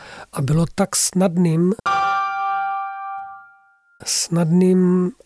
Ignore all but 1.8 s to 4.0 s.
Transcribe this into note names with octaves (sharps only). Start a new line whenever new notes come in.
G5 D6 F6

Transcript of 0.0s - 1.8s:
A bylo tak snadným,